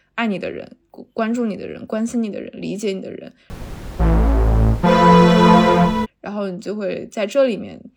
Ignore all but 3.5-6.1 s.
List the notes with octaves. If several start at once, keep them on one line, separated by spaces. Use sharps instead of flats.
A1
F3 A3 B4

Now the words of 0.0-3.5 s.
爱你的人，关注你的人，关心你的人，理解你的人，